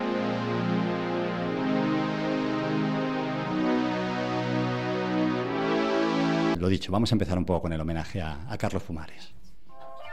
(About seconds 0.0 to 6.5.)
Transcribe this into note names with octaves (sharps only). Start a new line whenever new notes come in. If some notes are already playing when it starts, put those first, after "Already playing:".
Already playing: A#2 F3 G#3 C4
C3 D#3 G#3 C4 D#4
B2 F#3 B3 D#4
E3 A3 C#4 E4 G4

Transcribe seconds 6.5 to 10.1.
lo dicho, vamos a empezar un poco con el homenaje a, a Carlos Pumares.